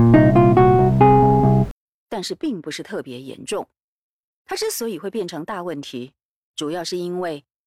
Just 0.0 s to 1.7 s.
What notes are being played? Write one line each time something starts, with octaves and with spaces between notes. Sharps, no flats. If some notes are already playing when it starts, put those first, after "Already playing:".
Already playing: A#2
C2 D#4
A#2 F4
C2 F#4
C2
C3 G#4
C2
C2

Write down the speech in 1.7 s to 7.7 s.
但是并不是特别严重。他之所以会变成大问题，主要是因为